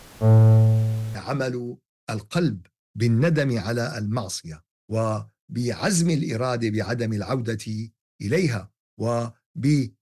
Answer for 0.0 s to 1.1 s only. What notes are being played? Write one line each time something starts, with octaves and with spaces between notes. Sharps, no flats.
A2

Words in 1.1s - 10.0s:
عمل القلب بالندم على المعصية وبعزم الإرادة بعدم العودة إليها وب